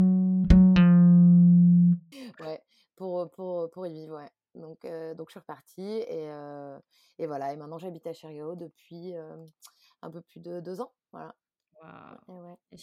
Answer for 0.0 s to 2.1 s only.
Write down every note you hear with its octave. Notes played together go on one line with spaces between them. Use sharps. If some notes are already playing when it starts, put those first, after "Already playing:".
Already playing: F#3
F#3
F3